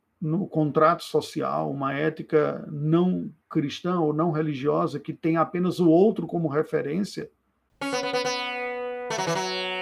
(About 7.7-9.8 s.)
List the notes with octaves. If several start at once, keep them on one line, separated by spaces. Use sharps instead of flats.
C#4
B3
B3
B3
B3
A3
F#3
E3
F#3